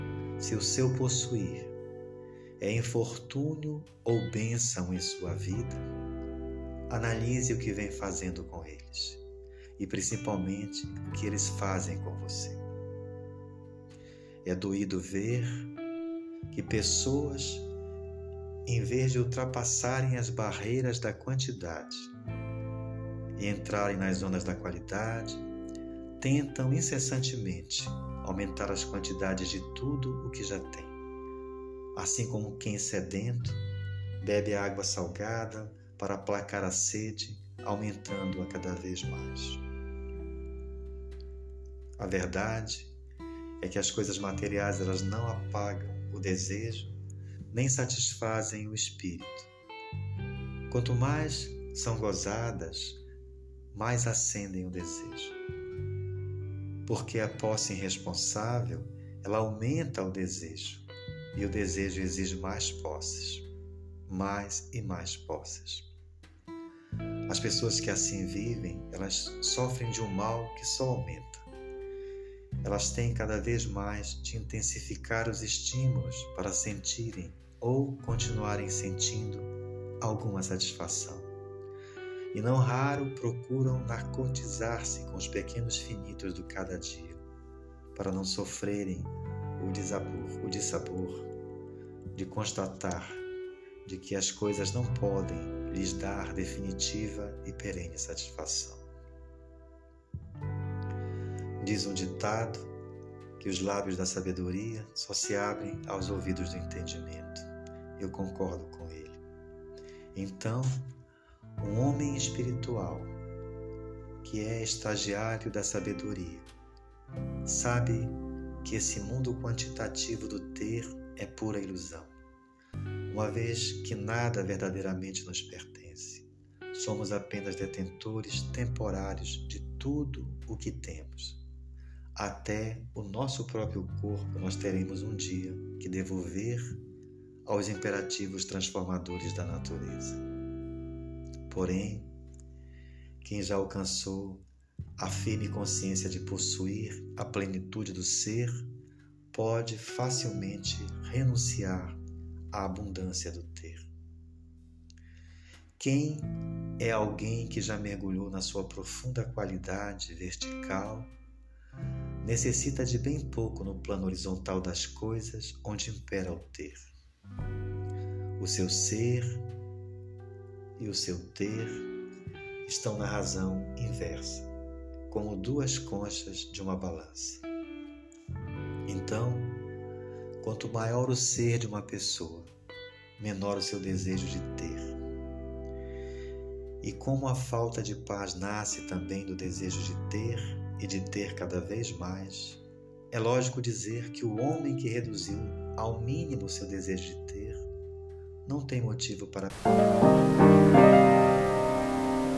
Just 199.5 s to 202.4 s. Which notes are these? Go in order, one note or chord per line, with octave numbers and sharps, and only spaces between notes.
A2 G3 F5
D#5
D5
C3 D#3 G3 D#5
G2 D#3 G3
C3 G3 F5
D#5
F5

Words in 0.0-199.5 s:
se o seu possuir é infortúnio ou bênção em sua vida, analise o que vem fazendo com eles e principalmente o que eles fazem com você. É doído ver que pessoas, em vez de ultrapassarem as barreiras da quantidade e entrarem nas zonas da qualidade, tentam incessantemente aumentar as quantidades de tudo o que já tem. Assim como quem sedento bebe água salgada para aplacar a sede, aumentando-a cada vez mais. A verdade é que as coisas materiais elas não apagam o desejo nem satisfazem o espírito. Quanto mais são gozadas, mais acendem o desejo. Porque a posse irresponsável, ela aumenta o desejo, e o desejo exige mais posses, mais e mais posses. As pessoas que assim vivem, elas sofrem de um mal que só aumenta elas têm cada vez mais de intensificar os estímulos para sentirem ou continuarem sentindo alguma satisfação. E não raro procuram narcotizar-se com os pequenos finitos do cada dia, para não sofrerem o desabor, o dissabor de constatar de que as coisas não podem lhes dar definitiva e perene satisfação. Diz um ditado que os lábios da sabedoria só se abrem aos ouvidos do entendimento. Eu concordo com ele. Então, um homem espiritual que é estagiário da sabedoria sabe que esse mundo quantitativo do ter é pura ilusão, uma vez que nada verdadeiramente nos pertence. Somos apenas detentores temporários de tudo o que temos até o nosso próprio corpo nós teremos um dia que devolver aos imperativos transformadores da natureza. Porém, quem já alcançou a firme consciência de possuir a plenitude do ser, pode facilmente renunciar à abundância do ter. Quem é alguém que já mergulhou na sua profunda qualidade vertical necessita de bem pouco no plano horizontal das coisas onde impera o ter. O seu ser e o seu ter estão na razão inversa, como duas conchas de uma balança. Então, quanto maior o ser de uma pessoa, menor o seu desejo de ter. E como a falta de paz nasce também do desejo de ter, e de ter cada vez mais, é lógico dizer que o homem que reduziu ao mínimo seu desejo de ter não tem motivo para